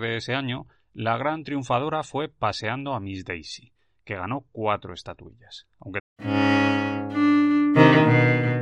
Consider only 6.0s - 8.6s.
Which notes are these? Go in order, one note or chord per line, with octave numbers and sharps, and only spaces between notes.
G#2 C#4
D4
C3 D#3
B2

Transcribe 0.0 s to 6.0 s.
de ese año, la gran triunfadora fue Paseando a Miss Daisy, que ganó cuatro estatuillas, aunque